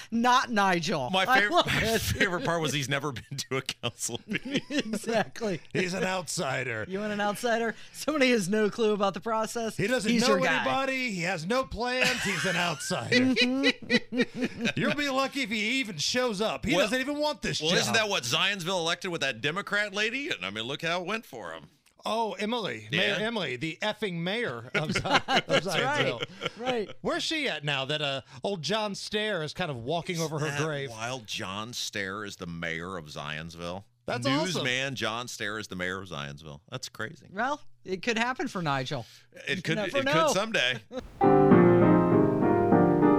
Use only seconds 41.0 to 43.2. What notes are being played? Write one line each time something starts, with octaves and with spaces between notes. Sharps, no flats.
D3 G3 C4 G4
A#2 F3 C4
F3 C4 D#4 G#4 C5
C3 D#3 G#3
G#2 G3 A#3 F4 A#4
D3 F3 A#3 D4 G4
G3 A#3 D4 G#4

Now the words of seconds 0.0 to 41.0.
Not Nigel. My I favorite, my favorite part was he's never been to a council meeting. exactly. He's an outsider. You want an outsider? Somebody has no clue about the process. He doesn't He's know your guy. anybody. He has no plans. He's an outsider. Mm-hmm. You'll be lucky if he even shows up. He Well- doesn't even want this Well, job. isn't that what Zionsville elected with that Democrat lady? And I mean, look how it went for him. Oh, Emily, Yeah. Mayor Emily, the effing mayor of, of Zionsville. Right. Right. Where's she at now? That uh, old John Stehr is kind of walking over her That grave. While John Stehr is the mayor of Zionsville. That's awesome. Newsman John Stehr is the mayor of Zionsville. That's crazy. Well, It could happen for Nigel. It could. It know. could someday.